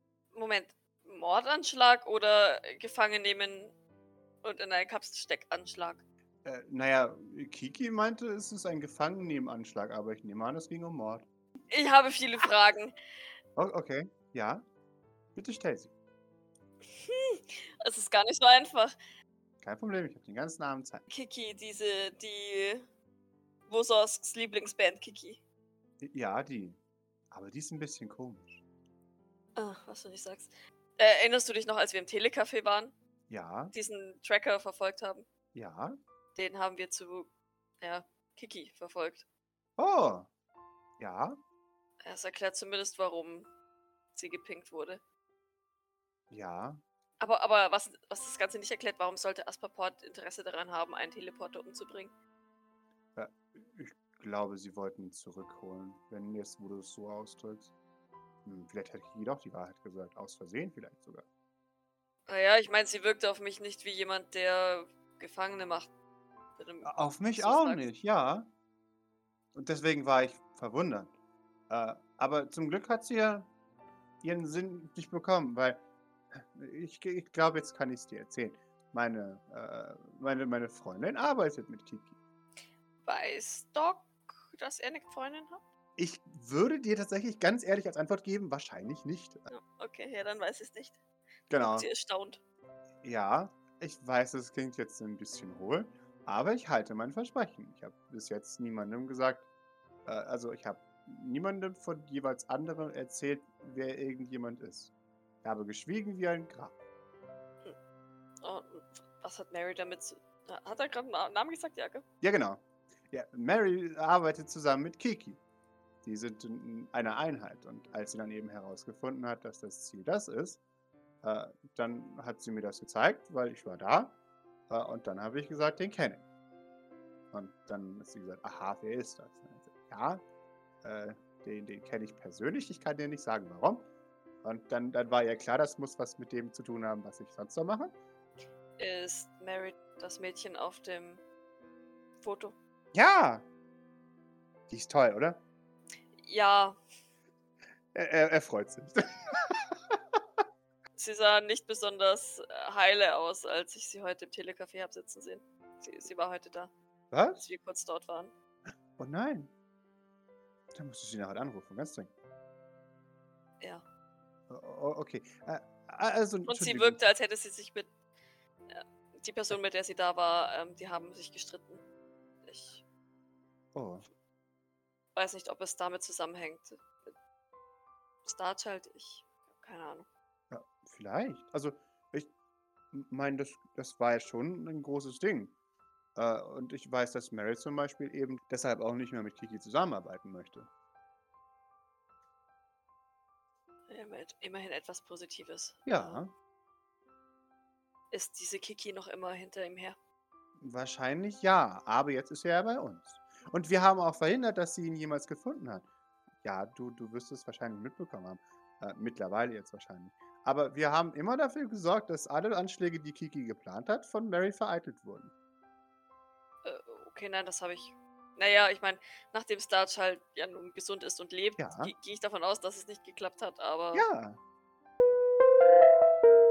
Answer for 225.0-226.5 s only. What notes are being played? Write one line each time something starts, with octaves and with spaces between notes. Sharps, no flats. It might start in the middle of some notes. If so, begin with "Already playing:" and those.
Already playing: B4
C5
F5
E5
E5
A#4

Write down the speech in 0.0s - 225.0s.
Moment, Mordanschlag oder gefangen nehmen Und in einen Kapselsteckanschlag. Äh, naja, Kiki meinte, es ist ein Gefangenennehmen-Anschlag, aber ich nehme an, es ging um Mord. Ich habe viele Fragen. Oh, okay, ja. Bitte stell sie. Hm, es ist gar nicht so einfach. Kein Problem, ich habe den ganzen Abend Zeit. Kiki, diese, die Wososks Lieblingsband Kiki. Ja, die. Aber die ist ein bisschen komisch. Ah, was du nicht sagst. Äh, erinnerst du dich noch, als wir im Telecafé waren? Ja. Diesen Tracker verfolgt haben? Ja. Den haben wir zu, ja, Kiki verfolgt. Oh. Ja. Das erklärt zumindest, warum sie gepinkt wurde. Ja. Aber, aber was, was das Ganze nicht erklärt, warum sollte Asperport Interesse daran haben, einen Teleporter umzubringen? Ich glaube, sie wollten ihn zurückholen, wenn jetzt, wo du es so ausdrückst. Hm, vielleicht hätte ich doch die Wahrheit gesagt. Aus Versehen vielleicht sogar. Naja, ich meine, sie wirkte auf mich nicht wie jemand, der Gefangene macht. Auf mich auch sagst. nicht, ja. Und deswegen war ich verwundert. Äh, aber zum Glück hat sie ja ihren Sinn nicht bekommen, weil ich, ich glaube, jetzt kann ich es dir erzählen. Meine, äh, meine, meine Freundin arbeitet mit Kiki. Weiß Doc, dass er eine Freundin hat? Ich würde dir tatsächlich ganz ehrlich als Antwort geben, wahrscheinlich nicht. okay, ja, dann weiß ich es nicht. Genau. Sie erstaunt. Ja, ich weiß, es klingt jetzt ein bisschen hohl, aber ich halte mein Versprechen. Ich habe bis jetzt niemandem gesagt, äh, also ich habe niemandem von jeweils anderen erzählt, wer irgendjemand ist. Ich habe geschwiegen wie ein Grab. Hm. Oh, was hat Mary damit zu... Hat er gerade einen Namen gesagt, Jacke? Ja, genau. Ja, Mary arbeitet zusammen mit Kiki. Die sind in einer Einheit. Und als sie dann eben herausgefunden hat, dass das Ziel das ist, äh, dann hat sie mir das gezeigt, weil ich war da. Äh, und dann habe ich gesagt, den kenne ich. Und dann hat sie gesagt, aha, wer ist das? Gesagt, ja, äh, den, den kenne ich persönlich. Ich kann dir nicht sagen, warum. Und dann, dann war ihr klar, das muss was mit dem zu tun haben, was ich sonst so mache. Ist Mary das Mädchen auf dem Foto? Ja! Die ist toll, oder? Ja. Er, er, er freut sich. sie sah nicht besonders äh, heile aus, als ich sie heute im Telecafé habe sitzen sehen. Sie, sie war heute da. Was? Als wir kurz dort waren. Oh nein. Da musst du sie nachher anrufen, ganz dringend. Ja. Oh, okay. Also, Und sie wirkte, als hätte sie sich mit. Äh, die Person, mit der sie da war, ähm, die haben sich gestritten. Ich. Oh. Weiß nicht, ob es damit zusammenhängt. Starchild, ich. Keine Ahnung. Ja, vielleicht. Also, ich meine, das, das war ja schon ein großes Ding. Äh, und ich weiß, dass Mary zum Beispiel eben deshalb auch nicht mehr mit Kiki zusammenarbeiten möchte. Immerhin etwas Positives. Ja. Ist diese Kiki noch immer hinter ihm her? Wahrscheinlich ja, aber jetzt ist er ja bei uns. Und wir haben auch verhindert, dass sie ihn jemals gefunden hat. Ja, du, du wirst es wahrscheinlich mitbekommen haben. Äh, mittlerweile jetzt wahrscheinlich. Aber wir haben immer dafür gesorgt, dass alle Anschläge, die Kiki geplant hat, von Mary vereitelt wurden. Äh, okay, nein, das habe ich naja, ich meine, nachdem Starch halt ja nun gesund ist und lebt, Ja. gehe ich davon aus, dass es nicht geklappt hat, aber Ja.